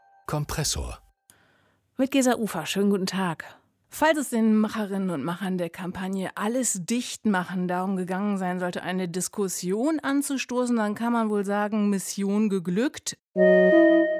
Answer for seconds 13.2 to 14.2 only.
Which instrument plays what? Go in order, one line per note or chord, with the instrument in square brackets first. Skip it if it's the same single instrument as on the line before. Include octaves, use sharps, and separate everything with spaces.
[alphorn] F#3 [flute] D#5
[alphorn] E4